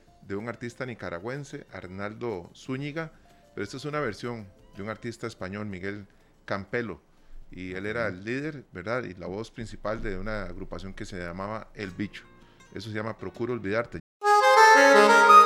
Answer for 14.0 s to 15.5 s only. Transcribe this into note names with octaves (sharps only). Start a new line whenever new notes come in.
G#4
C5
A4
C#4
G#3
A#4
D#6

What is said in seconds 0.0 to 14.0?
de un artista nicaragüense, Arnaldo Zúñiga, pero esta es una versión de un artista español, Miguel Campelo. Y él era el líder, ¿verdad? Y la voz principal de una agrupación que se llamaba El Bicho. Eso se llama Procuro Olvidarte.